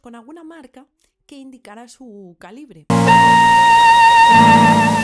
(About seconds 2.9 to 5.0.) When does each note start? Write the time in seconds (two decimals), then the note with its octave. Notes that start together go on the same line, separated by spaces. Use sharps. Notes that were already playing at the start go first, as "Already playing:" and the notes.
Already playing: A#2 F3 A#3 C#4
3.07 A#5
4.30 A2 E3 G3 A#3 D4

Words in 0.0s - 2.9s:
con alguna marca que indicara su calibre.